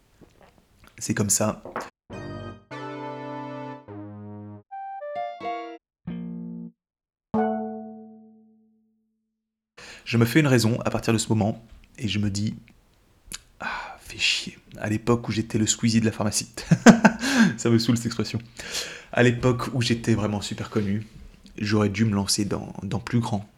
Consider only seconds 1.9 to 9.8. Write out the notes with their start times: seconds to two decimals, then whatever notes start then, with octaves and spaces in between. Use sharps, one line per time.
2.10 G1 G2 A#2 D#5 G6
2.71 C3 D4 A4 B4
3.88 G#2
4.72 G5
5.01 D5
5.15 F5
5.40 E4 A#4 F5 C#6
6.07 F3 A#3
7.34 A3 F#5